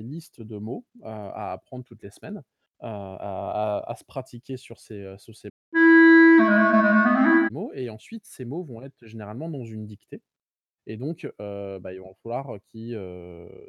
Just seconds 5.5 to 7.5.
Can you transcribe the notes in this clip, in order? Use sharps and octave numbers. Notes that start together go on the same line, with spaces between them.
E4
A3
G#3
A3
A3
G#3
A3
B3
C4
E4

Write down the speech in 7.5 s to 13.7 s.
mots et ensuite ces mots vont être généralement dans une dictée et donc bah, il va falloir qu'ils,